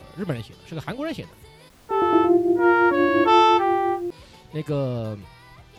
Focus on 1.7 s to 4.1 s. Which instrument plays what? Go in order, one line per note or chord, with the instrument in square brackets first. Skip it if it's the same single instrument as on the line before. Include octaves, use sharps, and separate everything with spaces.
[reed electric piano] G4 [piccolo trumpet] A4
[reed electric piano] F4
E4
F4
[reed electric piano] F4 [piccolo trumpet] A#4
[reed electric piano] D4 [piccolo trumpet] C#5
[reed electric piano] E4
[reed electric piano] F4 [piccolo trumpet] A4
[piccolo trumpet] G4